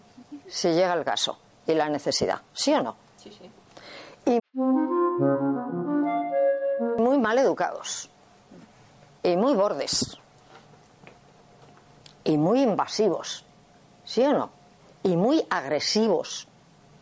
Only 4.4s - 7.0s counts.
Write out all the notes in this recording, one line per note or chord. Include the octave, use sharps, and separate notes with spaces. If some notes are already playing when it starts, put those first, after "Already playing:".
C4
D#4
F4
C#3
C#4
B3
F3
D4
F5
C#5
C#5
A#3